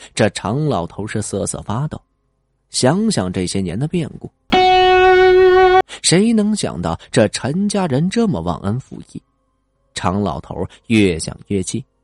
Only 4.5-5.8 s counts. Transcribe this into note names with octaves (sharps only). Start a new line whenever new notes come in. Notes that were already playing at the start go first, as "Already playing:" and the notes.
F#4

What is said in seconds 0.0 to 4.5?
这常老头是瑟瑟发抖。想想这些年的变故，